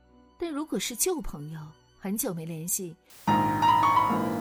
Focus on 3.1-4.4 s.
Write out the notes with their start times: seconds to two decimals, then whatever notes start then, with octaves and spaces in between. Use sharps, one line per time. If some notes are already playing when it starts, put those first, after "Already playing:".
3.27 A#1 G#2 D#3 A#5
3.62 A#5
3.68 B5
3.83 C#6
3.96 B5
4.09 A#1 G#2 E3 A#3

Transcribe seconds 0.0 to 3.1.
但如果是旧朋友，很久没联系，